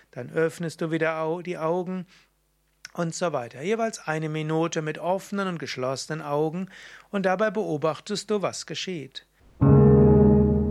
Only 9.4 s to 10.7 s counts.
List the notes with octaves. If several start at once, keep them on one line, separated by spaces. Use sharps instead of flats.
D#2 A2 C#3 G#3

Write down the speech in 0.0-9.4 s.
Dann öffnest du wieder die Augen und so weiter. Jeweils eine Minute mit offenen und geschlossenen Augen und dabei beobachtest du, was geschieht.